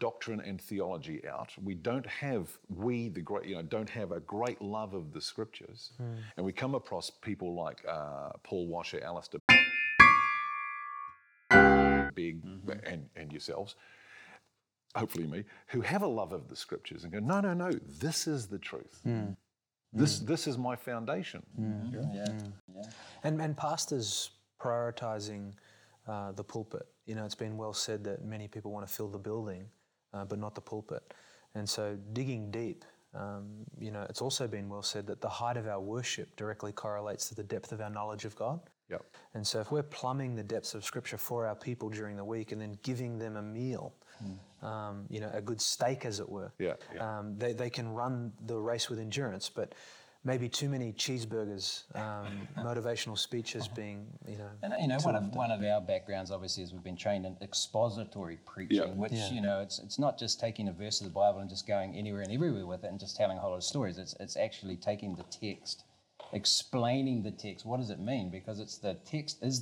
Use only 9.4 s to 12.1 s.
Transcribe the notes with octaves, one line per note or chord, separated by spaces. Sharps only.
A6 C7 D7 D#7 F7
C#6 D6 G#6 B6 C7 D7
C#2 G4 F5 F#6 B6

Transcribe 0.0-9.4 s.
doctrine and theology out. We don't have, we, the great, you know, don't have a great love of the scriptures. Hmm. And we come across people like uh, Paul Washer, Alistair